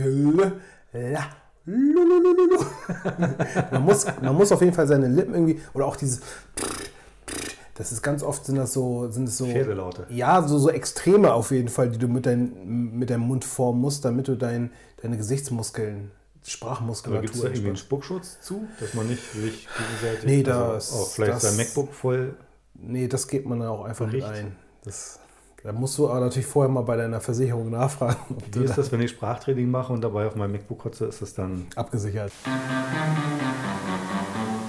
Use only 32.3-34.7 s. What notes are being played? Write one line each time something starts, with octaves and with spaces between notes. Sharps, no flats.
C3
C3
D#3
D3
C3
G2
F#2
G2
A2